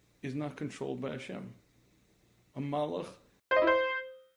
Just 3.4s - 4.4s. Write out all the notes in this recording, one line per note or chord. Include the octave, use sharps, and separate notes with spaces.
C5
D#5
E4
C5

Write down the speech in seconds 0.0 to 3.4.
is not controlled by Hashem. A malach